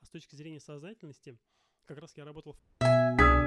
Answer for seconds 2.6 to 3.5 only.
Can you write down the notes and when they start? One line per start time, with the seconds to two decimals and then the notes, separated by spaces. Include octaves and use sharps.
2.81 B2 E5 G#5
3.19 C2 D4 G#4 E6 G#6 B6